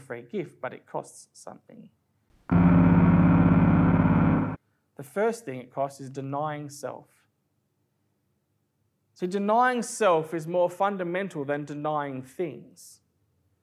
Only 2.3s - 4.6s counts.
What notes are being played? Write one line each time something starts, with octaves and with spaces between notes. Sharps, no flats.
G#1 F2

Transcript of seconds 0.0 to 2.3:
free gift, but it costs something.